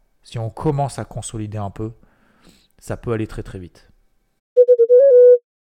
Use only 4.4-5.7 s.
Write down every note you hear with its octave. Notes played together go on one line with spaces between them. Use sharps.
B4
B4
A#4
B4
C#5
B4